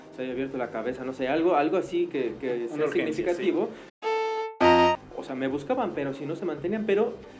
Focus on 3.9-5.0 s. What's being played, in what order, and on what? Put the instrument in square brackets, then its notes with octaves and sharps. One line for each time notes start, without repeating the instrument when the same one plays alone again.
[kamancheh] A4
[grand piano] F2 [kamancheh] D#5 A#5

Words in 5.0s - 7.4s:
o sea, me buscaban, pero si no se mantenían, pero